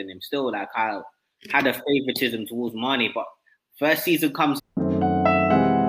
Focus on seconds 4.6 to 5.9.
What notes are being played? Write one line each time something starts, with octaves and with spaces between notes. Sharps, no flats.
F#2 D#3 A3 C4
F#5
E5
C3 E3 G#3 C4 F#5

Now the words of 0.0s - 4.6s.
than him. Still, like I had a favoritism towards Mane, but first season comes